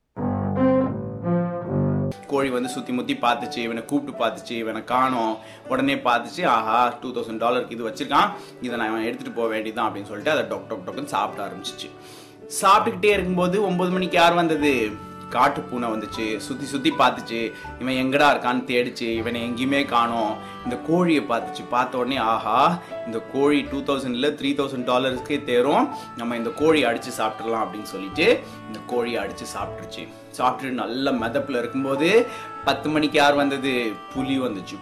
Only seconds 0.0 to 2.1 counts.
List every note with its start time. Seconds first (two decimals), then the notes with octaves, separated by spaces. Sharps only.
0.18 G1
0.57 C4
0.88 A1
1.25 F3
1.66 G1